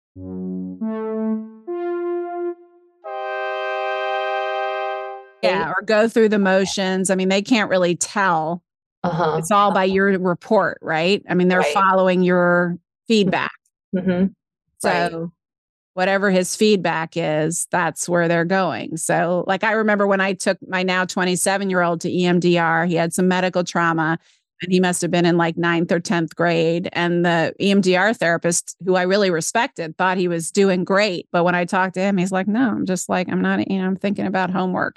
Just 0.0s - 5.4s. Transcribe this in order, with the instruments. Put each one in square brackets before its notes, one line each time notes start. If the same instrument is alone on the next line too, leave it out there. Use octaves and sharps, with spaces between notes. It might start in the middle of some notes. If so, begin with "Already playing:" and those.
[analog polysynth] F#2
A3
F4
[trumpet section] G4 C5 D#5 G5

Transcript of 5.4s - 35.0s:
Yeah. Or go through the motions. I mean, they can't really tell. Uh-huh. It's all by your report, right? I mean, they're Right. following your feedback. Hmm So Right. whatever his feedback is, that's where they're going. So like I remember when I took my now 27 year old to EMDR, he had some medical trauma and he must have been in like ninth or 10th grade. And the EMDR therapist, who I really respected, thought he was doing great. But when I talked to him, he's like, no, I'm just like, I'm not, you know, I'm thinking about homework.